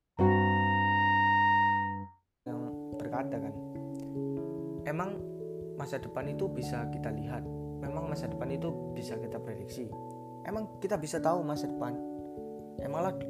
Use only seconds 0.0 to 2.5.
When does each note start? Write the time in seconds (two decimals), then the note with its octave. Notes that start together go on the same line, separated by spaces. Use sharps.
0.19 G2 C4 F#4 A#5